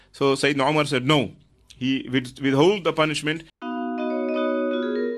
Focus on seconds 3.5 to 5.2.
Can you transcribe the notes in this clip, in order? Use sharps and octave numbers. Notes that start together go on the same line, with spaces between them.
B3 D#4 F#4 F5
B3 D#4 F#4 D#5
C#5
D#5
B3 D#4 F#4 C#5
B3 F4 F#4
G#4
A#4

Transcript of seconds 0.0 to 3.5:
So Sayyidina Umar said, no. He withhold the punishment.